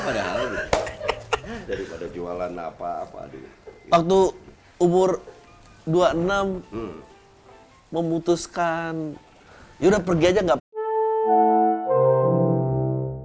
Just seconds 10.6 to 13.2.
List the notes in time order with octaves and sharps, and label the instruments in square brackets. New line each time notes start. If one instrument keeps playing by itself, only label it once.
[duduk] A4
[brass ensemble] A3 E4 F#5
[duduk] C3 [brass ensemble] A#4 C5
[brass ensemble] D3 E3 F3
C2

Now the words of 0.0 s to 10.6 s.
padahal gitu. daripada jualan apa-apa aduh. Waktu umur 26 Hmm. memutuskan ya udah pergi aja nggak